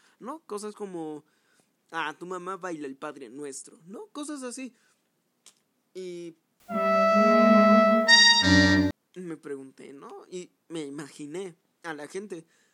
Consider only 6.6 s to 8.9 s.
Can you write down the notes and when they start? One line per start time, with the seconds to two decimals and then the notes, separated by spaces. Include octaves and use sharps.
6.71 G3 E5
7.12 G#3 A#3
8.08 A#5
8.43 F#2 G3 D4 A#5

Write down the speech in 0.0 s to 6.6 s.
¿no? Cosas como, ah, tu mamá baila el Padre Nuestro, ¿no? Cosas así. Y